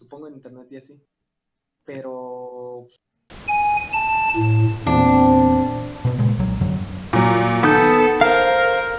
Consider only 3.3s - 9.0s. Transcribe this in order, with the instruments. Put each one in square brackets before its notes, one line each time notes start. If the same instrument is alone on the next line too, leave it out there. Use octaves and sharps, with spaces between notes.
[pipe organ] G#5
A5
A2
[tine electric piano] E2 A#2 [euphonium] C4 [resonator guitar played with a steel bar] D4
[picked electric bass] B2 B3
A#2 C#3 G#3
C2 F#3
F#2 D3 F#3
[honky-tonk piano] A#2 F#3
[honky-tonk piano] D#3 [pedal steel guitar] B3 D#6 G6 [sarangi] A4
[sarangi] A#4 [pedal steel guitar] C5 F5 [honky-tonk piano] F6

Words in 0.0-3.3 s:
supongo, en internet y así pero